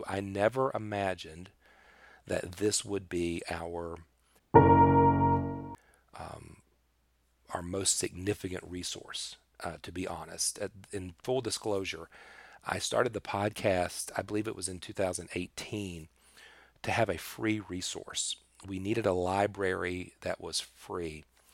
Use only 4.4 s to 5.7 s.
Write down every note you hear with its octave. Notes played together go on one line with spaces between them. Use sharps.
F#1 A#4